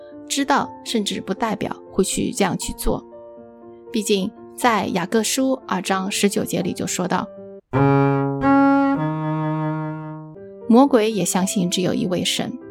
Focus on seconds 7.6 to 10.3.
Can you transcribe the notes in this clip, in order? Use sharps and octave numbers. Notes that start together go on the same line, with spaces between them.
C#3
C#4
D#3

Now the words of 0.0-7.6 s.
知道甚至不代表会去这样去做。毕竟，在雅各书二章十九节里就说到，